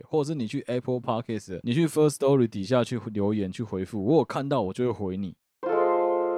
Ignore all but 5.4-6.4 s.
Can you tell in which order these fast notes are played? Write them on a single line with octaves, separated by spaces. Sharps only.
C5 F4 A4 G#3